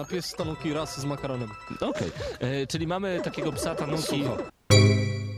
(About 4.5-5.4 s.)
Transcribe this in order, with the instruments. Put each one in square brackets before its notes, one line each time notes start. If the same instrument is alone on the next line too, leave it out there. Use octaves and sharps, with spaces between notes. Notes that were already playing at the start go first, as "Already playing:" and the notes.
[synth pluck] G#2 C3 C#6 B6 D7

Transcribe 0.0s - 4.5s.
Pies tanuki, ras z makaronem. Okej, E, czyli mamy takiego psa tanuki